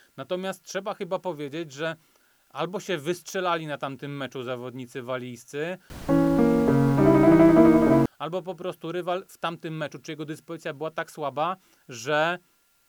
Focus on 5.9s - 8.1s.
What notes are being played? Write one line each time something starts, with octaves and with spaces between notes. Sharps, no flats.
E3 C#4
A#3
C#3
G3 D#4
E4
D#4
E4
E3 D#4
E4
D#4
A#3 E4
D#4
E4
D#4
C#3 E4